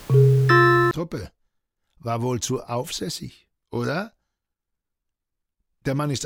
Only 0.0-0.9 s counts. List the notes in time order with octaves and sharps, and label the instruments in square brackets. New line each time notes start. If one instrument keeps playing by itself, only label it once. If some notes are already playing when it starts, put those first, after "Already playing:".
[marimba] C3 G#4
[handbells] F4 E6 A6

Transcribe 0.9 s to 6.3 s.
Truppe. War wohl zu aufsässig, oder? Der Mann ist